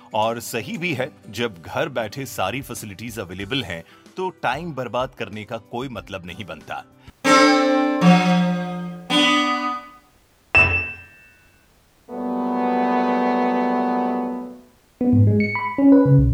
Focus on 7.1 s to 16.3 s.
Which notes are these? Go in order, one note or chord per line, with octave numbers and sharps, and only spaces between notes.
C4 D4 A4
F3
B3 D4
E7
A#2 F#3 G3 A3 B3
B3
G#2
G#3
C#7
B5
C#4
B4
C#3
B1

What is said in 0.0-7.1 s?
और सही भी है, जब घर बैठे सारी फैसिलिटीज़ अवेलेबल हैं तो टाइम बर्बाद करने का कोई मतलब नहीं बनता।